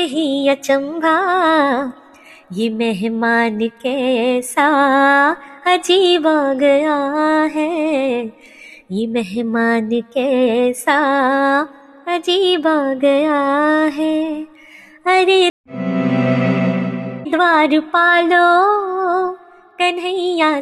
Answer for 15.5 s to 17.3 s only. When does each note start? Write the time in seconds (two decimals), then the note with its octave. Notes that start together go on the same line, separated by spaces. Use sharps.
15.71 C3 F#3 G3 B3 C4 E5